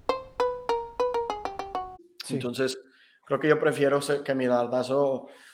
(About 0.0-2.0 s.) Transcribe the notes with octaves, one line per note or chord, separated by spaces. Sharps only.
C5
B4
A#4
B4
A#4
G#4
G4
G4
F#4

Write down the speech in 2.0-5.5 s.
Entonces, creo que yo prefiero que mi dardazo